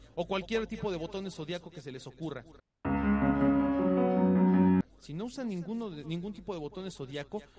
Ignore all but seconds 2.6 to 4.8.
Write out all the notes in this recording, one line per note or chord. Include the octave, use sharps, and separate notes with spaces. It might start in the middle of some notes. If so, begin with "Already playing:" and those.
C#2
G#3
C#3
C#3
C#4
F#3
B3
F#2
F#2
F#2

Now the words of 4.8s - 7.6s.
Si no usan ninguno de- ningún tipo de botones zodíaco,